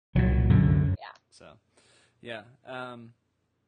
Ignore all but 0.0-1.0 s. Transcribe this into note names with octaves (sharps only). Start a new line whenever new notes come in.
C2 A#2 F#3
F#2 D3